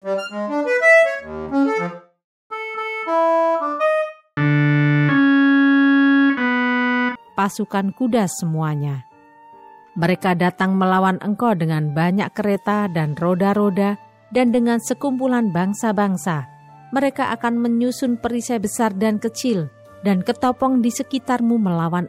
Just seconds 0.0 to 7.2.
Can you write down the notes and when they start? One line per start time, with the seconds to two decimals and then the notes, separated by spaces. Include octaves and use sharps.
0.04 G3
0.18 F6
0.30 G#3
0.49 D4
0.66 B4
0.82 E5
1.06 C#5
1.20 D#2
1.51 C#4
1.66 A4
1.78 F3
2.51 A4
2.77 A4
3.07 E4
3.61 D4
3.80 D#5
4.37 D3
5.09 C#4
6.37 B3